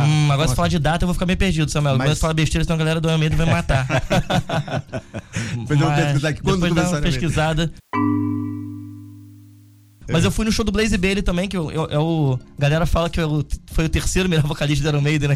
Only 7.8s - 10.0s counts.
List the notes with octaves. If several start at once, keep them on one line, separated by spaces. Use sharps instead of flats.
G#2 B3 D4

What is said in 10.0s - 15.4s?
Mas eu, fui no show do Blaze Bailey também, que eu, eu- é o. A galera fala que eu- foi o terceiro melhor vocalista do Iron Maiden, né?